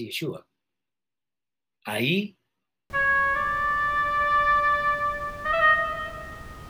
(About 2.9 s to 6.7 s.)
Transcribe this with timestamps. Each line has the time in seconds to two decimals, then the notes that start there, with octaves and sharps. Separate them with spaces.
2.94 C#5
3.35 D5
5.45 D#5
5.53 E5
5.61 D#5